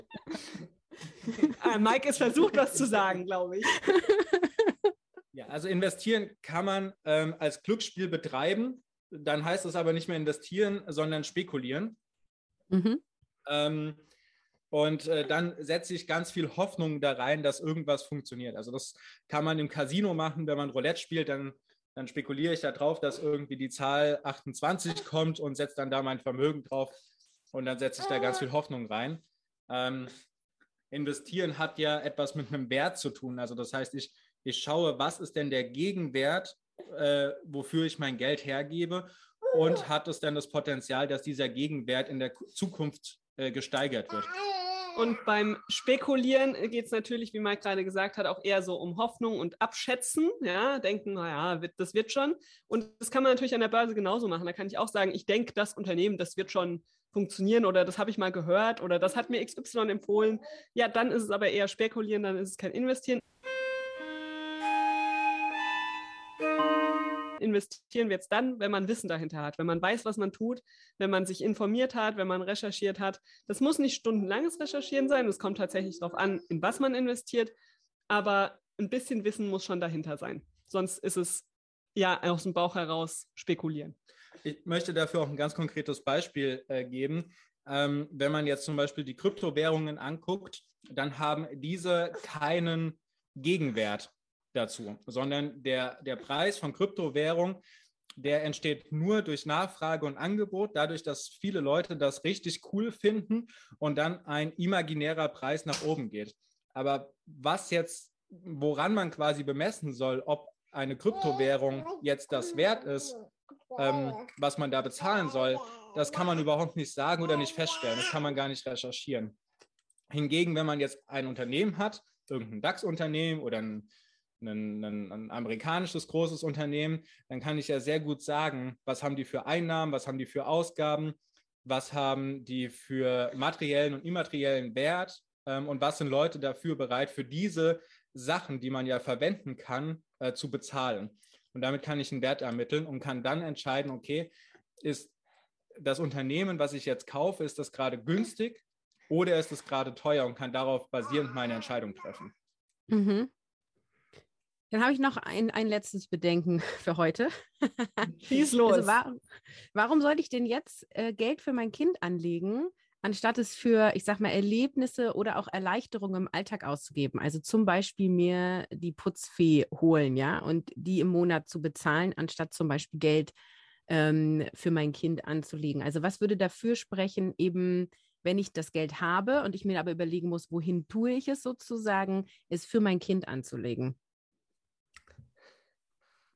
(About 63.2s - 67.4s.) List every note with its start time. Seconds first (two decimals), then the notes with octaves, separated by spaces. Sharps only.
63.44 C5
63.98 D#4
64.62 G#5
65.52 A5 B5
66.40 D#4 A#4 D#7
66.58 D4 C6 F#7